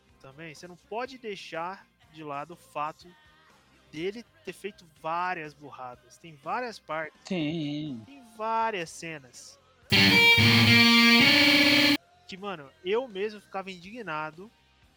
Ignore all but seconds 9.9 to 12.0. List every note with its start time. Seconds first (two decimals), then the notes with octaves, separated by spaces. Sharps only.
9.93 G3 D4
10.11 A#4
10.38 A2 A#3
10.67 A#3
11.21 C#4 D4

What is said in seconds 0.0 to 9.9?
também, você não pode deixar de lado o fato dele ter feito várias burradas. Tem várias partes, Sim. tem várias cenas